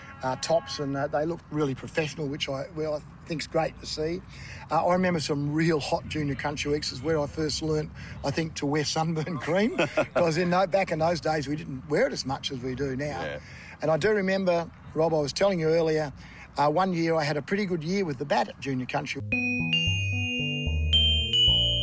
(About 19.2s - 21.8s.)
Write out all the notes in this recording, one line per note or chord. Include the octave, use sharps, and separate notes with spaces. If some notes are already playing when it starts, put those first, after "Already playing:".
Already playing: G#2
B3 D#7
E3
F7
G2
B3
D3
D#2
A3 G7
A#2
F#7
A#1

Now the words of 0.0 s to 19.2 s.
uh, tops, and uh, they look really professional, which I well I think's great to see. Uh, I remember some real hot junior country weeks is where I first learnt, I think, to wear sunburn cream because in no, back in those days we didn't wear it as much as we do now. Yeah. And I do remember, Rob, I was telling you earlier uh, one year I had a pretty good year with the bat at Junior Country